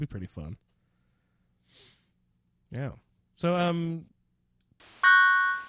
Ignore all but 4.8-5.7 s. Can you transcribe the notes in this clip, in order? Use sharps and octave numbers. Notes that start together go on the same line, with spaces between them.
C#6 F#6 G6 A#6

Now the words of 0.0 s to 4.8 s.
be pretty fun. Yeah. So um,